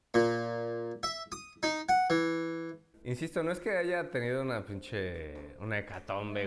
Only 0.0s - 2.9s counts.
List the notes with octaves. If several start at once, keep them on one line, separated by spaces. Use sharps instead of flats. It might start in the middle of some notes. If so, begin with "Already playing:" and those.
A#2
E5
D#6
D#4
F#5
E3